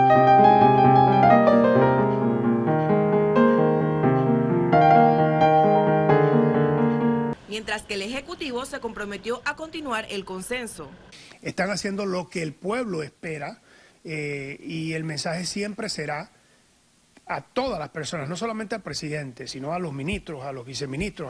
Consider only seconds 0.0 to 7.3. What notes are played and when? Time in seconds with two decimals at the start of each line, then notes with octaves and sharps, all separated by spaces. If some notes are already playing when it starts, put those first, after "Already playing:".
Already playing: C3 G5
0.10 D#5
0.15 C3
0.27 G5
0.38 G#3
0.44 G#5
0.61 C3 G#5
0.78 G5
0.84 C3
0.95 G#5
1.07 G3
1.12 G5
1.23 F5
1.30 A#3 D#5
1.47 D5
1.52 A#3
1.64 C5
1.75 C3
1.82 A#4
1.98 G#3
2.21 A#2
2.44 A#2
2.67 D#3
2.89 G#3
3.12 G#3
3.35 A#3 C5
3.58 D#3
3.81 D#3
4.03 C3
4.26 A#3
4.49 F3
4.72 D#3 F5
4.81 G5
4.91 A#3 F5
5.18 D#3
5.41 D#3 G5
5.64 G#3
5.75 A#4
5.87 D#3
6.09 D3 G#4
6.32 A#3
6.54 D3
6.78 A#3
7.00 A#3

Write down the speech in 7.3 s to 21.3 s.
mientras que el Ejecutivo se comprometió a continuar el consenso. Están haciendo lo que el pueblo espera eh, y el mensaje siempre será a todas las personas, no solamente al presidente, sino a los ministros, a los viceministros,